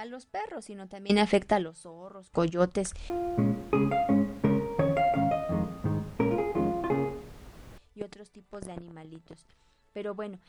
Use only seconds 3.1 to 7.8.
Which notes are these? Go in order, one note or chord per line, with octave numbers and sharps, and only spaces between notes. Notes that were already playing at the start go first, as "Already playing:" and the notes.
Already playing: F4
A#2 G#3 C#4
C#3 G#3 C#4 G#4
F5
G#2 G#3 C#4
C#3 G#3 C#4 A#4
F2 D#3 C#4 C#5
F5
G#2 D#3 C#4 F5
D#5
F2 D#3 G#3
G#2 D#3 G#3
A#2 G#3 C#4 A#4
F4
G#4
F2 D#3 G#3 C#4 F4
F4
C#3 A#3 C#4 G#4